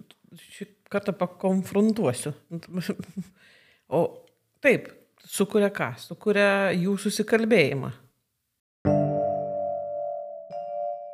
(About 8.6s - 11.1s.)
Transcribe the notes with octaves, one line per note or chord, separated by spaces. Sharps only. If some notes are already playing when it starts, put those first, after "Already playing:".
G2 D3 D5 E5 F5
D5 F5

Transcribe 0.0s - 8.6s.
šį kartą pakonfrontuosiu. O taip, sukuria ką? Sukuria jų susikalbėjimą.